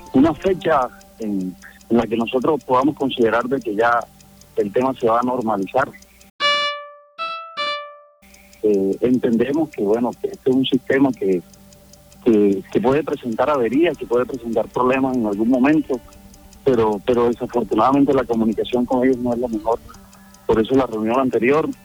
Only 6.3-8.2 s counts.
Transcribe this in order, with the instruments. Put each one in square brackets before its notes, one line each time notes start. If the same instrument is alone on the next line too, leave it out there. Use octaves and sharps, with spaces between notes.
[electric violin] D5
E5
D5